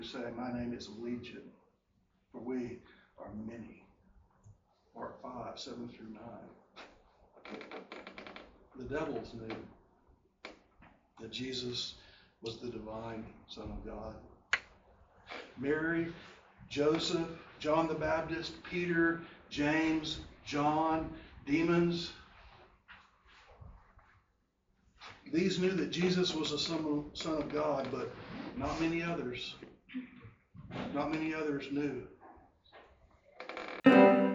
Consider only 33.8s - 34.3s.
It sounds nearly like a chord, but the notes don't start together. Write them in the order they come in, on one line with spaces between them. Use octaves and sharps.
C4 B3 G3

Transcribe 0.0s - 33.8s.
saying, My name is Legion, for we are many. Mark 5, 7 through 9. The devils knew that Jesus was the divine Son of God. Mary, Joseph, John the Baptist, Peter, James, John, demons. These knew that Jesus was the Son of God, but not many others. Not many others knew.